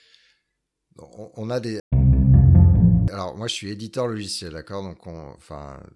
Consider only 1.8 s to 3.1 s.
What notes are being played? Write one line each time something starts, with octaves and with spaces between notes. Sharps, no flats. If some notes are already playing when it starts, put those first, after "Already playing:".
C2
C2
F2
F3
A1